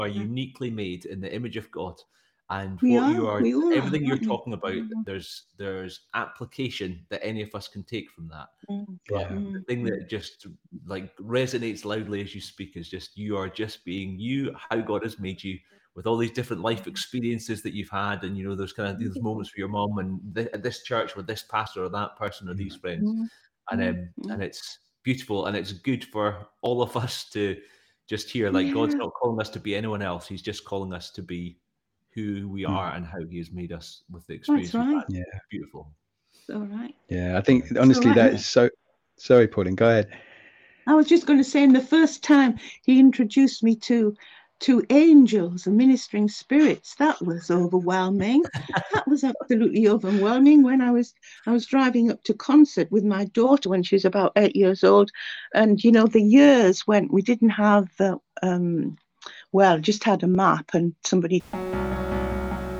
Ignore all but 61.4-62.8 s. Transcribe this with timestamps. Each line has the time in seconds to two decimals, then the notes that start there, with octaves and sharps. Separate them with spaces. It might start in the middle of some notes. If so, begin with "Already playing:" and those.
61.53 F#3
61.73 C2
61.92 F#3
62.11 C2
62.31 C2
62.51 F#3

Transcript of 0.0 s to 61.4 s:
are uniquely made in the image of God and we what are, you are, everything you're talking about mm-hmm. there's there's application that any of us can take from that mm-hmm. but the thing that just like resonates loudly as you speak is just you are just being you how god has made you with all these different life experiences that you've had and you know those kind of those moments with your mom and th- this church with this pastor or that person or these friends mm-hmm. and um, and it's beautiful and it's good for all of us to just hear like yeah. god's not calling us to be anyone else he's just calling us to be who we hmm. are and how he has made us with the experience. That's right. Yeah, beautiful. All right. Yeah, I think honestly right. that is so. Sorry, Pauline. Go ahead. I was just going to say, in the first time he introduced me to to angels and ministering spirits, that was overwhelming. that was absolutely overwhelming. When I was I was driving up to Consett with my daughter when she was about eight years old, and you know the years went. We didn't have the um, well, just had a map and somebody